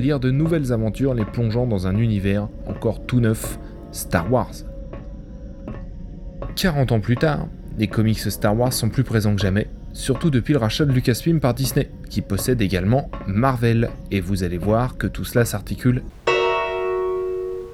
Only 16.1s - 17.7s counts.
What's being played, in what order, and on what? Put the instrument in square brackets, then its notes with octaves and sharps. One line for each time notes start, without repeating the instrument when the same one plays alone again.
[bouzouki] F#4 A#4 E5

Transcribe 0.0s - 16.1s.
lire de nouvelles aventures les plongeant dans un univers encore tout neuf, Star Wars. 40 ans plus tard, les comics Star Wars sont plus présents que jamais, surtout depuis le rachat de Lucasfilm par Disney, qui possède également Marvel, et vous allez voir que tout cela s'articule